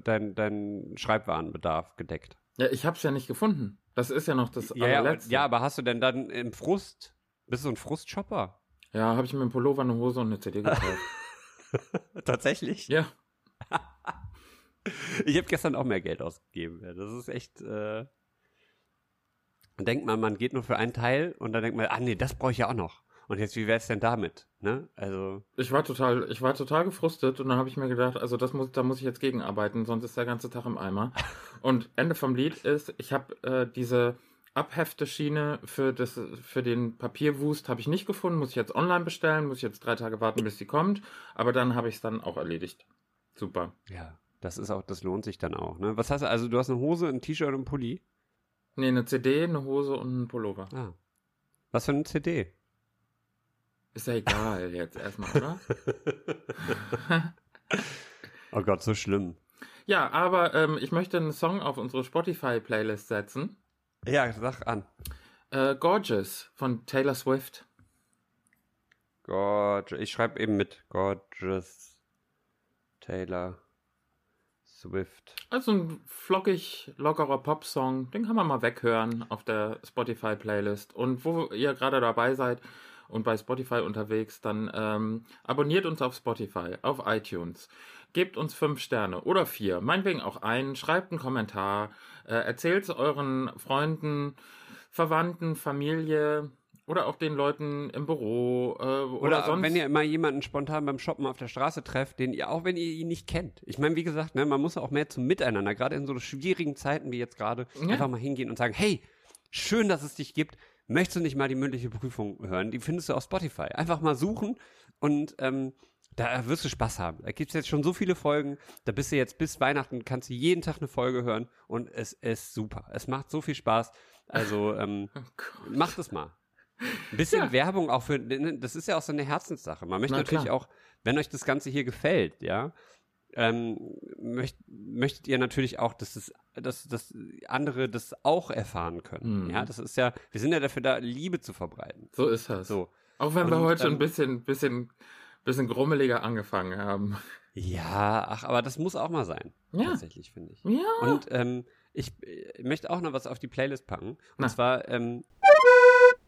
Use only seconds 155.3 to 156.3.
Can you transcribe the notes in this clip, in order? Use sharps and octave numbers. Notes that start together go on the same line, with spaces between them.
G5
D5
D#5
C6
B4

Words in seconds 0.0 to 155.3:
dein, dein Schreibwarenbedarf gedeckt. Ja, ich hab's ja nicht gefunden. Das ist ja noch das ja, allerletzte. Ja, aber hast du denn dann im Frust, bist du ein Frustshopper? Ja, habe ich mir einen Pullover, eine Hose und eine CD gekauft. Tatsächlich? Ja. ich habe gestern auch mehr Geld ausgegeben. Das ist echt. Äh, denkt man, man geht nur für einen Teil und dann denkt man, ah nee, das brauche ich ja auch noch. Und jetzt, wie wär's denn damit? Ne? Also. Ich war total, ich war total gefrustet und dann habe ich mir gedacht, also das muss, da muss ich jetzt gegenarbeiten, sonst ist der ganze Tag im Eimer. und Ende vom Lied ist, ich habe äh, diese Abhefteschiene für das, für den Papierwust habe ich nicht gefunden, muss ich jetzt online bestellen, muss ich jetzt drei Tage warten, bis sie kommt. Aber dann habe ich es dann auch erledigt. Super. Ja, das ist auch, das lohnt sich dann auch. Ne? Was hast du? Also du hast eine Hose, ein T-Shirt und ein Pulli? Nee, eine CD, eine Hose und ein Pullover. Ah. Was für eine CD? Ist ja egal jetzt erstmal, oder? oh Gott, so schlimm. Ja, aber ähm, ich möchte einen Song auf unsere Spotify-Playlist setzen. Ja, sag an. Äh, Gorgeous von Taylor Swift. Gorgeous. Ich schreibe eben mit. Gorgeous. Taylor Swift. Also ein flockig, lockerer Pop-Song. Den kann man mal weghören auf der Spotify-Playlist. Und wo ihr gerade dabei seid, und bei Spotify unterwegs, dann ähm, abonniert uns auf Spotify, auf iTunes. Gebt uns fünf Sterne oder vier, meinetwegen auch einen, schreibt einen Kommentar, äh, erzählt euren Freunden, Verwandten, Familie, oder auch den Leuten im Büro äh, oder, oder sonst. wenn ihr immer jemanden spontan beim Shoppen auf der Straße trefft, den ihr auch wenn ihr ihn nicht kennt. Ich meine, wie gesagt, ne, man muss auch mehr zum Miteinander, gerade in so schwierigen Zeiten wie jetzt gerade, ja. einfach mal hingehen und sagen, hey, schön, dass es dich gibt möchtest du nicht mal die mündliche Prüfung hören? Die findest du auf Spotify. Einfach mal suchen und ähm, da wirst du Spaß haben. Da gibt's jetzt schon so viele Folgen. Da bist du jetzt bis Weihnachten, kannst du jeden Tag eine Folge hören und es ist super. Es macht so viel Spaß. Also ähm, oh macht es mal. Ein bisschen ja. Werbung auch für, das ist ja auch so eine Herzenssache. Man möchte Na, natürlich klar. auch, wenn euch das Ganze hier gefällt, ja, ähm, möcht, möchtet ihr natürlich auch, dass das, dass, dass andere das auch erfahren können. Mhm. Ja, das ist ja, wir sind ja dafür da, Liebe zu verbreiten. So ist das. So. Auch wenn Und, wir heute ähm, ein bisschen, bisschen bisschen grummeliger angefangen haben. Ja, ach, aber das muss auch mal sein. Ja. Tatsächlich, finde ich. Ja. Und ähm, ich äh, möchte auch noch was auf die Playlist packen. Und Na. zwar ähm,